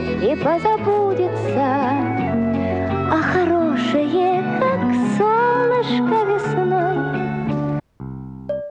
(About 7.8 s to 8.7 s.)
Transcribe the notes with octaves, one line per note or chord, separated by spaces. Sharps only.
C2
D5